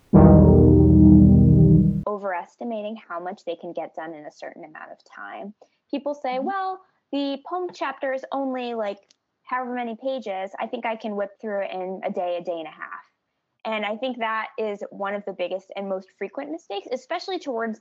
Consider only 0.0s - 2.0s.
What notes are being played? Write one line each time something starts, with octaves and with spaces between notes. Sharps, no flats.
B1 E2 D#3 G3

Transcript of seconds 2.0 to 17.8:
overestimating how much they can get done in a certain amount of time. People say mm-hmm. well the poem chapter is only like however many pages. I think i can whip through it in a day a day and a half and I think that is one of the biggest and most frequent mistakes, especially towards